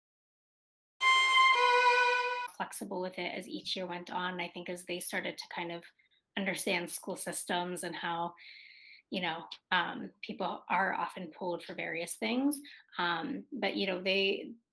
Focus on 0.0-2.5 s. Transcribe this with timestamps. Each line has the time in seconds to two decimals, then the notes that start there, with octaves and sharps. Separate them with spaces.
1.03 C6
1.55 B4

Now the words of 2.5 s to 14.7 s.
flexible with it as each year went on. I think as they started to kind of understand school systems and how you know um, people are often pulled for various things um, but you know they